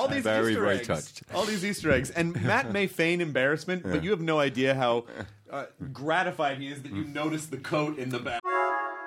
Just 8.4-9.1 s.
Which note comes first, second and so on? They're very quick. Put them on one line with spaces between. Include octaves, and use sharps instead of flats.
F#4 F5 C#5 E4 G#4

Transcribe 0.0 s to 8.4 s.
all these very, Easter very eggs, touched. all these Easter eggs, and Matt may feign embarrassment, but you have no idea how uh, gratified he is that you noticed the coat in the back.